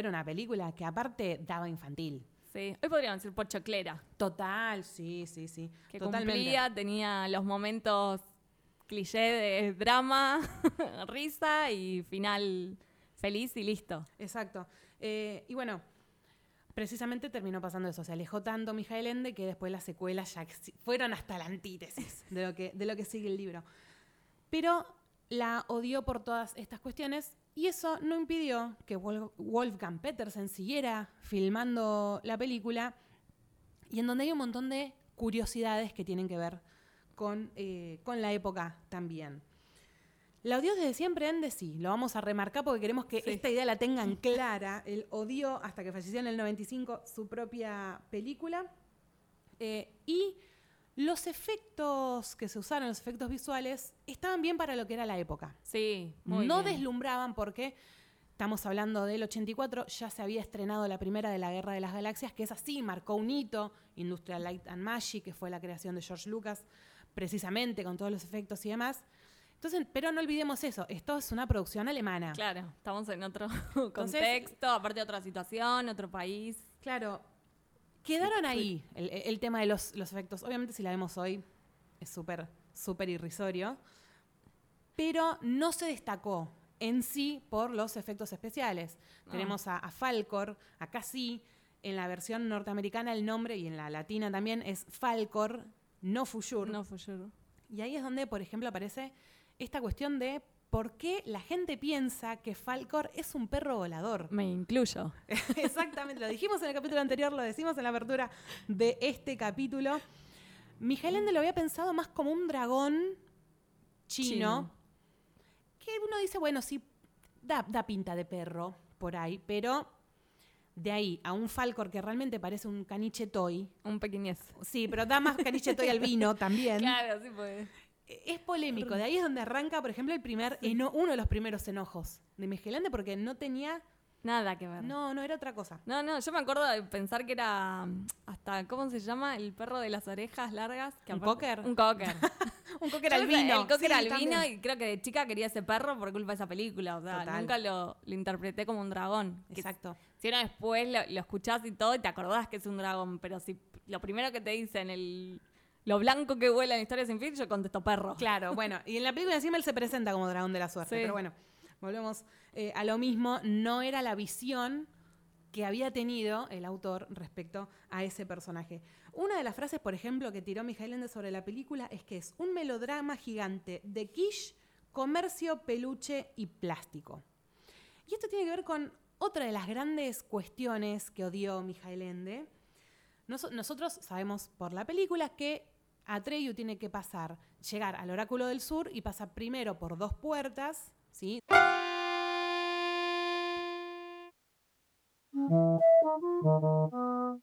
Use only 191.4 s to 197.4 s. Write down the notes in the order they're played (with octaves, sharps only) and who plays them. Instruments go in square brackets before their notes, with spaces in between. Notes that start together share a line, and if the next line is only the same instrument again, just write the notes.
[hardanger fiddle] F4 [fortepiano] G4 F5 F#5
[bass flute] C#4
E3
E5
D#4
F4
D#3
D#3
B3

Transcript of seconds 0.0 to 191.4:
era una película que aparte daba infantil. Sí. Hoy podríamos decir pochoclera. Total, sí, sí, sí. Que Totalmente. cumplía, tenía los momentos cliché de drama, risa y final feliz y listo. Exacto. Eh, y bueno, precisamente terminó pasando eso. Se alejó tanto Mijael Ende que después las secuelas ya fueron hasta la antítesis de lo que, de lo que sigue el libro. Pero la odió por todas estas cuestiones y eso no impidió que Wolf- Wolfgang Petersen siguiera filmando la película y en donde hay un montón de curiosidades que tienen que ver con, eh, con la época también. La odió desde siempre Ende, sí, lo vamos a remarcar porque queremos que Sí. esta idea la tengan clara. Él odió hasta que falleció en el 95 su propia película. Eh, y los efectos que se usaron, los efectos visuales, estaban bien para lo que era la época. Sí, muy no bien. deslumbraban porque Estamos hablando del 84, ya se había estrenado la primera de la Guerra de las Galaxias, que es así, marcó un hito, Industrial Light and Magic, que fue la creación de George Lucas, precisamente con todos los efectos y demás. Entonces, pero no olvidemos eso, esto es una producción alemana. Claro, estamos en otro contexto, aparte de otra situación, otro país. Claro, quedaron ahí el, el tema de los, los efectos. Obviamente si la vemos hoy es súper, súper irrisorio, pero no se destacó en sí por los efectos especiales. No. Tenemos a, a Falcor, acá sí, en la versión norteamericana el nombre y en la latina también es Falcor, no Fujur. No yo. Y ahí es donde, por ejemplo, aparece esta cuestión de por qué la gente piensa que Falcor es un perro volador. Me incluyo. Exactamente, lo dijimos en el capítulo anterior, lo decimos en la apertura de este capítulo. Miguel Ende lo había pensado más como un dragón chino, Chino. que uno dice, bueno, sí, da, da pinta de perro por ahí, pero de ahí a un Falcor que realmente parece un caniche toy, Un pequeñez. sí, pero da más caniche toy al vino también. Claro, sí pues. Es polémico, de ahí es donde arranca, por ejemplo, el primer eno- uno de los primeros enojos de Miguel Ende porque no tenía, Nada que ver. no, no era otra cosa. No, no, yo me acuerdo de pensar que era mm, hasta, ¿cómo se llama? El perro de las orejas largas. Que ¿Un cocker? Un cocker. un cocker albino. El cocker Sí, albino también. y creo que de chica quería ese perro por culpa de esa película. O sea, Total. nunca lo, lo interpreté como un dragón. Exacto. Si uno después lo, lo escuchás y todo y te acordás que es un dragón, pero si lo primero que te dicen, el, lo blanco que huele en Historia sin fin, yo contesto perro. Claro, bueno, y en la película encima él se presenta como dragón de la suerte, Sí. pero bueno, volvemos eh, a lo mismo, no era la visión que había tenido el autor respecto a ese personaje. Una de las frases, por ejemplo, que tiró Mijael Ende sobre la película es que es un melodrama gigante de quiche, comercio, peluche y plástico. Y esto tiene que ver con otra de las grandes cuestiones que odió Mijael Ende. Nos- nosotros sabemos por la película que Atreyu tiene que pasar, llegar al Oráculo del Sur y pasa primero por dos puertas, ¿sí?